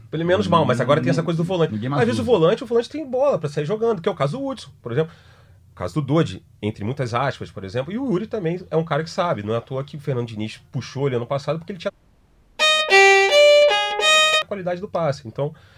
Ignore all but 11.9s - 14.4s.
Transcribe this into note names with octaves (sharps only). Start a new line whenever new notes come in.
D#5
G4
D5
G#4
D#5